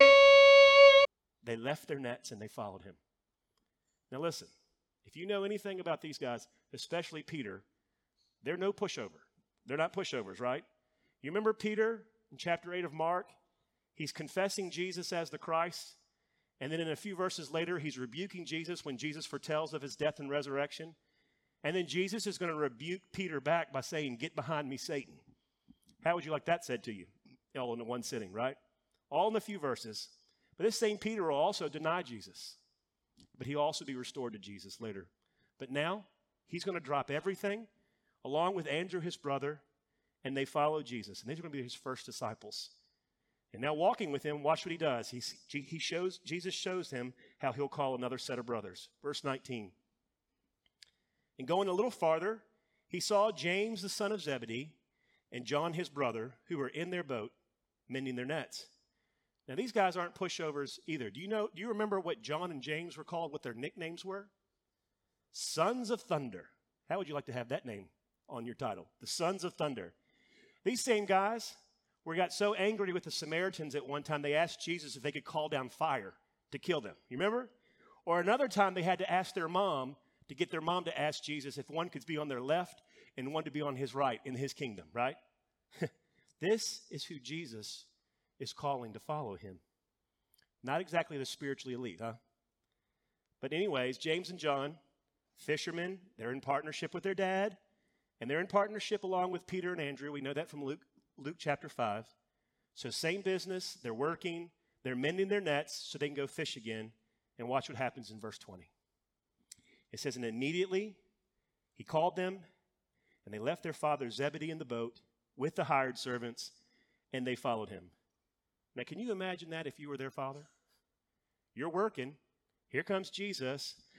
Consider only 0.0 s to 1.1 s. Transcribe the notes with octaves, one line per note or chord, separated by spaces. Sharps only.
C#5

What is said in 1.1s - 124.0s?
they left their nets and they followed him. Now, listen, if you know anything about these guys, especially Peter, they're no pushover. They're not pushovers, right? You remember Peter in chapter 8 of Mark? He's confessing Jesus as the Christ. And then in a few verses later, he's rebuking Jesus when Jesus foretells of his death and resurrection. And then Jesus is going to rebuke Peter back by saying, Get behind me, Satan. How would you like that said to you? All in one sitting, right? All in a few verses. But this same Peter will also deny Jesus. But he'll also be restored to Jesus later. But now, he's going to drop everything along with Andrew, his brother, and they follow Jesus. And these are going to be his first disciples. And now, walking with him, watch what he does. He, he shows, Jesus shows him how he'll call another set of brothers. Verse 19. And going a little farther, he saw James, the son of Zebedee, and John, his brother, who were in their boat mending their nets. Now, these guys aren't pushovers either. Do you know, do you remember what John and James were called, what their nicknames were? Sons of Thunder. How would you like to have that name on your title? The Sons of Thunder. These same guys were got so angry with the Samaritans at one time, they asked Jesus if they could call down fire to kill them. You remember? Or another time, they had to ask their mom to get their mom to ask Jesus if one could be on their left and one to be on his right in his kingdom, right? this is who Jesus is calling to follow him. Not exactly the spiritually elite, huh? But, anyways, James and John, fishermen, they're in partnership with their dad, and they're in partnership along with Peter and Andrew. We know that from Luke, Luke chapter 5. So, same business, they're working, they're mending their nets so they can go fish again. And watch what happens in verse 20. It says, And immediately he called them, and they left their father Zebedee in the boat with the hired servants, and they followed him. Now, can you imagine that if you were their father? You're working. Here comes Jesus.